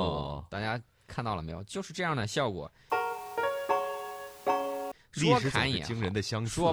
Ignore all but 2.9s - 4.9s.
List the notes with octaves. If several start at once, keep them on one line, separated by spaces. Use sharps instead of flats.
G#4 A#4 F#5 A#5 C#6
A#4
C#5
G#4 C#5 F#5 A#5 C#6
C#4 G#4 F#5 A#5 C#6